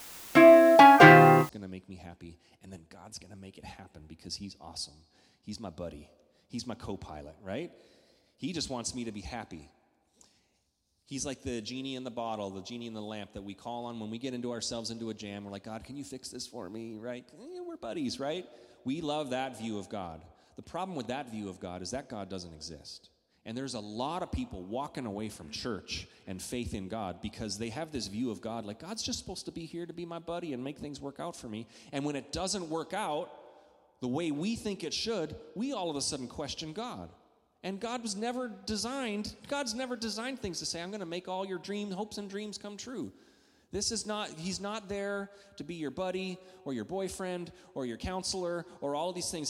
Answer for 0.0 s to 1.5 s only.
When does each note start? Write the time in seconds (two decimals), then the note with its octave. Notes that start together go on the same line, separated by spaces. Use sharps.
0.35 C4 E4
0.79 C#4 G#5
1.00 B2 D#3 F4 G4 C5 F5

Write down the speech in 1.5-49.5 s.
going to make me happy. And then God's going to make it happen because He's awesome. He's my buddy, He's my co pilot, right? He just wants me to be happy. He's like the genie in the bottle, the genie in the lamp that we call on when we get into ourselves into a jam. We're like, God, can you fix this for me, right? We're buddies, right? We love that view of God. The problem with that view of God is that God doesn't exist. And there's a lot of people walking away from church and faith in God because they have this view of God like, God's just supposed to be here to be my buddy and make things work out for me. And when it doesn't work out the way we think it should, we all of a sudden question God. And God was never designed, God's never designed things to say, I'm going to make all your dreams, hopes, and dreams come true. This is not, he's not there to be your buddy or your boyfriend or your counselor or all these things.